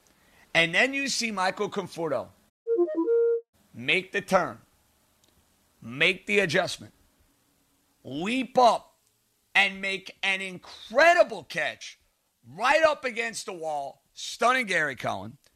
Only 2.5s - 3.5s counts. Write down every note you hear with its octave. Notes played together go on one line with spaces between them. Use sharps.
A#4
F4
D#5
E4
A#4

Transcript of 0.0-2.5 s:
And then you see Michael Conforto